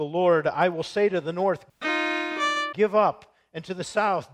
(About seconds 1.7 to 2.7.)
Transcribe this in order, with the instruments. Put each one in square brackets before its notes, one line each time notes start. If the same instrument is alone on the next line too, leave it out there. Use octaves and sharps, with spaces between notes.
[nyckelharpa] D#4 F4
D5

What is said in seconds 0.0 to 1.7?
the Lord, I will say to the north,